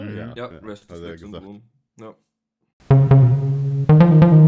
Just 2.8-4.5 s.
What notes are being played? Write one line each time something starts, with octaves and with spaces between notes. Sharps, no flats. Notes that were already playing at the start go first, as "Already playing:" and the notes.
C#3
C#3
B2
C#3
D#3
F3
D#3
F3
D#3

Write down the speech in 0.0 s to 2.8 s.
Mhm. Ja, hat Restless Leg gesagt. Syndrom. Ja.